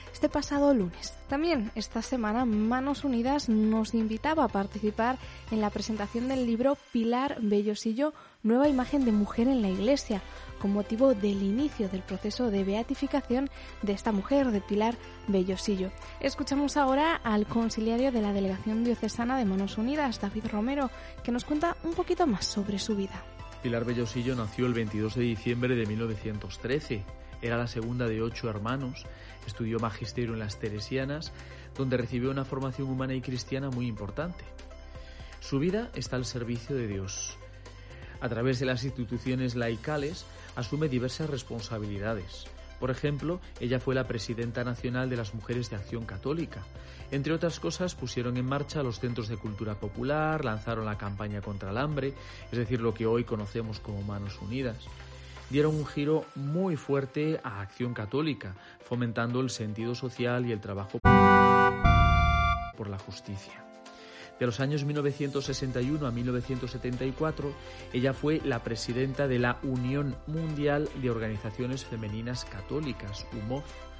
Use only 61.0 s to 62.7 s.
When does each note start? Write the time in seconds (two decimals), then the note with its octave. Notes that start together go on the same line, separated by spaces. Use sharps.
61.05 F#2 B2 G3 G4 B4 F#5
61.84 D1 A1 D2 F5 D6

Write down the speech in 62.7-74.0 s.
por la justicia. De los años 1961 a 1974, ella fue la presidenta de la Unión Mundial de Organizaciones Femeninas Católicas, UMOF,